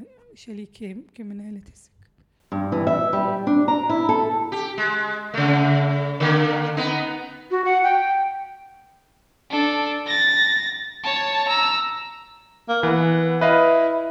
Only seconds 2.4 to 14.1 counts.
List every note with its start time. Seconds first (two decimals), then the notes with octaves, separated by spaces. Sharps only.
2.52 G2
2.72 E3
2.87 E5
3.13 G3
3.47 D4
3.68 A#5
3.89 E4
4.09 A4
4.52 G4
4.78 G#3
5.34 C#3 A3
6.20 D3 A#3
6.77 B3 D#4
7.51 F#4
7.65 F#5
7.83 G5
9.50 D4 A4
10.06 A6 A#6
11.03 C#5 A5
11.47 A#5 E6
12.69 A#3
12.83 E3 B3
13.41 E4 B4 D#5 F5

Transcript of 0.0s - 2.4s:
שלי כמנהלת עסק.